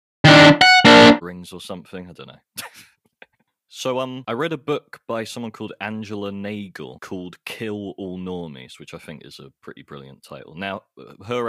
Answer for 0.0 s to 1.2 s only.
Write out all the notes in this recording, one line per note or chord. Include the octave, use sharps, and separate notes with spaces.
D#3 D4
F#5
A#3 D4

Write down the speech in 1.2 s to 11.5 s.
Rings or something. I don't know. So um, I read a book by someone called Angela Nagle called "Kill All Normies," which I think is a pretty brilliant title. Now, her